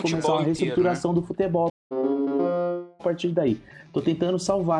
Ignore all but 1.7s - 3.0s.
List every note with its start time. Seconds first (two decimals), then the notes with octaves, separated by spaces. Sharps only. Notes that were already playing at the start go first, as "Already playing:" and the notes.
1.91 C3
2.03 C#3
2.15 C#3
2.27 C#3
2.39 F3